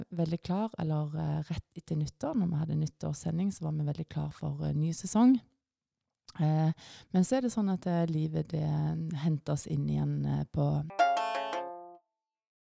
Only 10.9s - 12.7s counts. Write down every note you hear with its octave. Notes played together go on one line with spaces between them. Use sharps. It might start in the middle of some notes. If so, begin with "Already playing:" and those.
Already playing: G3
C#3 F5
A3
C#3
F3